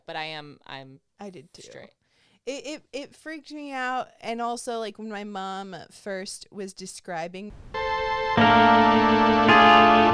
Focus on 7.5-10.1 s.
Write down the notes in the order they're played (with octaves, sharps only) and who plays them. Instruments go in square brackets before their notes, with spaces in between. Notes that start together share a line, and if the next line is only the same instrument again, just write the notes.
[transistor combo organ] A4 C5
[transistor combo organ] A2 A3 D4 [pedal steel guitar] A#3 A#4
[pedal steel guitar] F4 G#4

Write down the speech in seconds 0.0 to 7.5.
But I am, I'm I did too. straight. It, it it freaked me out, and also like when my mom first was describing